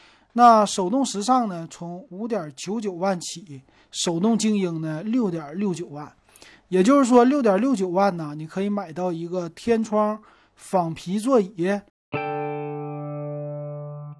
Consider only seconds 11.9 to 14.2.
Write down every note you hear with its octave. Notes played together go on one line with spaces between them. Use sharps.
D3 A4 G5